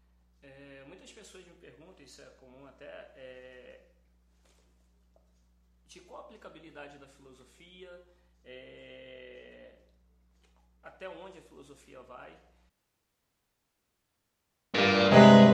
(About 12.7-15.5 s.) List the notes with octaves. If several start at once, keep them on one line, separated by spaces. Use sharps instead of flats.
G2 A#4 D5
C3 G#3 G#4 B4 D#5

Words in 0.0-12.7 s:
É, muitas pessoas me perguntam, isso é comum até, é, de qual a aplicabilidade da filosofia, é, até onde a filosofia vai.